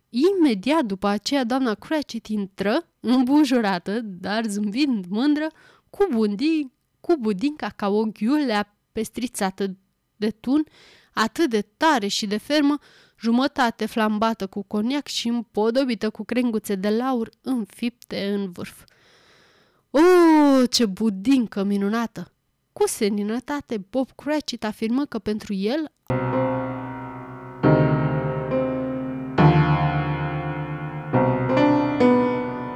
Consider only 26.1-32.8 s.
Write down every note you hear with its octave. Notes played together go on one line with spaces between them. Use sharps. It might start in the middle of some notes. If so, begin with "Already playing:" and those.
Already playing: C2 B2 C4
C4
D2 C3 D#3
C4
D#2 D3 F3
C2 B2 C4
C4
D4
B3